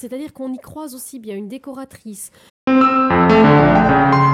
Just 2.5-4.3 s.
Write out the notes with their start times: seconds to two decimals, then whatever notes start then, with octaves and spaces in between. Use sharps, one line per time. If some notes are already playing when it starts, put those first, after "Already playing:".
2.67 C4
2.81 E6
3.10 F2
3.30 A3
3.44 D3
3.59 A#1
3.75 G5
3.89 C#3
4.12 C6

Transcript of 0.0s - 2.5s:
C'est-à-dire qu'on y croise aussi bien une décoratrice